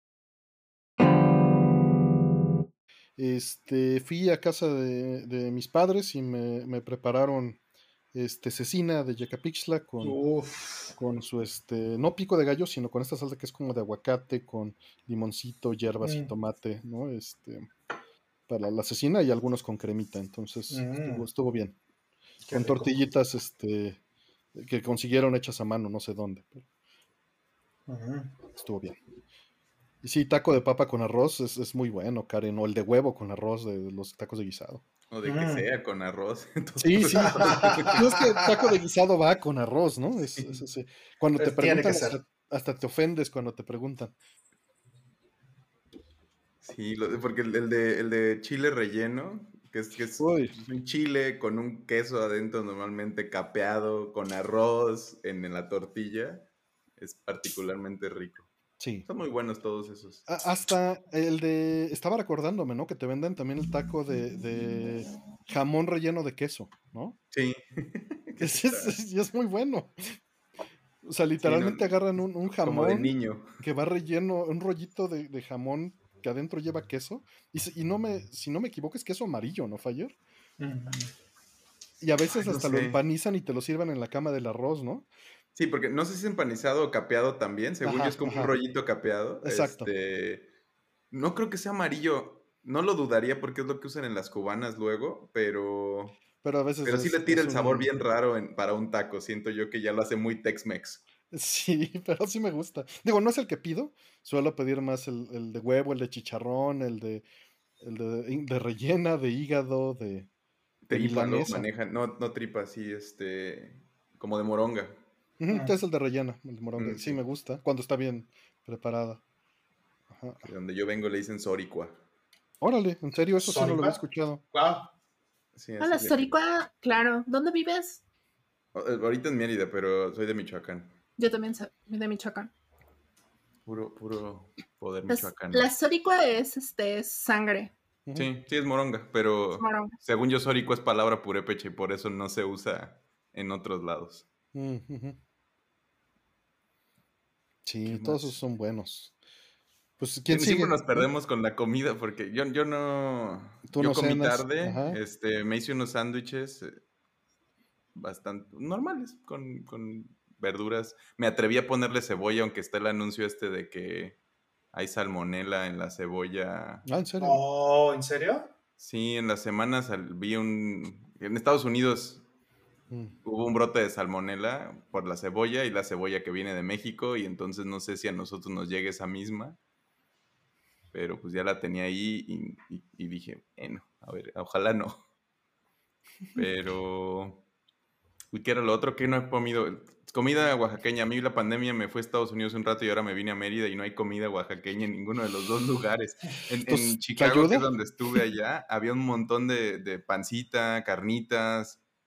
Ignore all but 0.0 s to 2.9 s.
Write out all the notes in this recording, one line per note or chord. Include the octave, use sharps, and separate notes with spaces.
E2 D3 F3 G3 B3